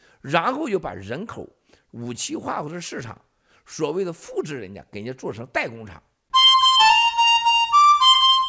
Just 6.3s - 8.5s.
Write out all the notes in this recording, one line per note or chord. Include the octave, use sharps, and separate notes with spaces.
C6
C6
A5
A#5
A#5
A#5
D6
C6
C6